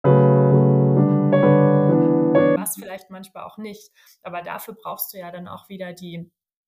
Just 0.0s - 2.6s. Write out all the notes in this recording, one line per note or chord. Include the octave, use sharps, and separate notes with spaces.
C#3 F#3 A3 B4
C#3 F#3 A3
D3 G3 D4
C#5
D3 G3 D4 B4
E3 B3 D4
E3 B3 D4 C#5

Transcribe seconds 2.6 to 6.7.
was mhm. vielleicht manchmal auch nicht. Aber dafür brauchst du ja dann auch wieder die